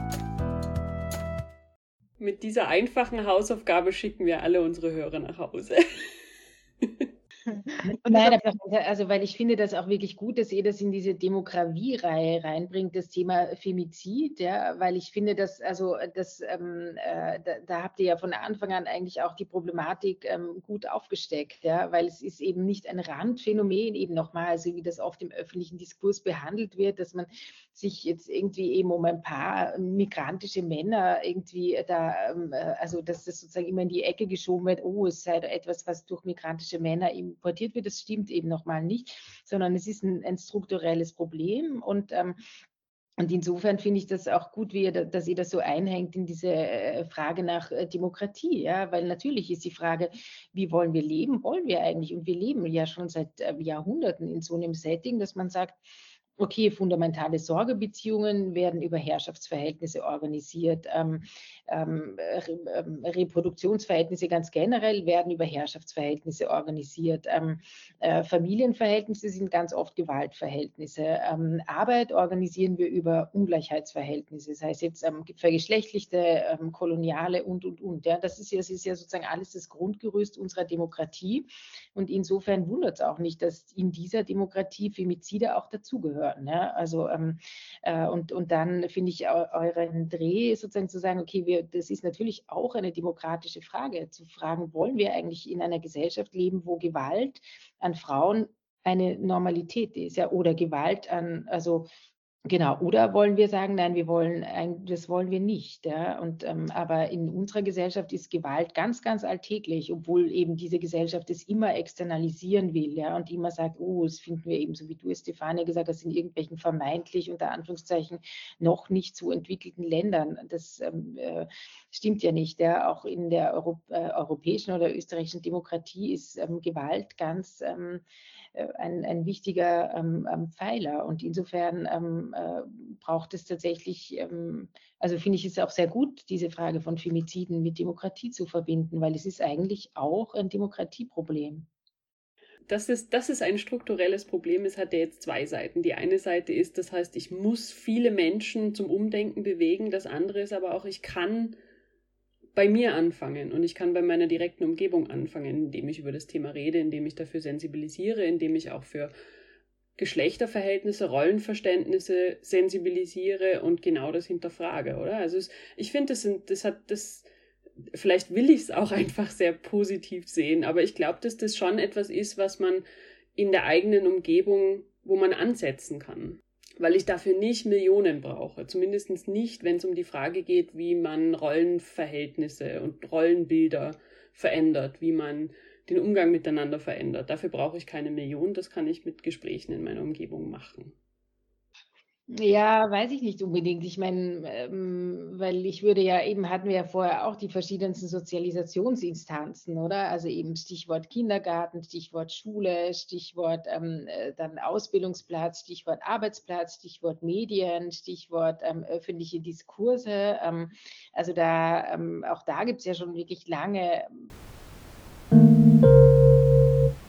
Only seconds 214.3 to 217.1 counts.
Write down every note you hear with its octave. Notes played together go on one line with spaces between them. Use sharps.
D#3 A3 A#3
B1 C#3 A#4 C5